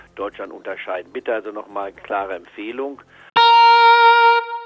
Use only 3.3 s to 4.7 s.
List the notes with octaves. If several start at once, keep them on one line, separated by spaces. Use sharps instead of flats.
A#4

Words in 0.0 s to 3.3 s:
Deutschland unterscheiden. Bitte also nochmal klare Empfehlung